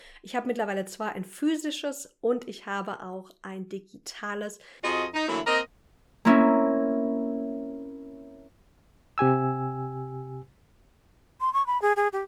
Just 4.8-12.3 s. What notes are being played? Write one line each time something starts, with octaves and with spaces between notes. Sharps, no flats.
F2 F4 F#4 G#4 D#5
D#4
D3 E3 F#3 A3 A#3 E4
A#3 C4 A#4 D#5
A#3 C4 C#4 E4
C3 G4 G#5 E6
C6
C#6
B5
G#4
G#4
G4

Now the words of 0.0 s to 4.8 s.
Ich habe mittlerweile zwar ein physisches und ich habe auch ein digitales,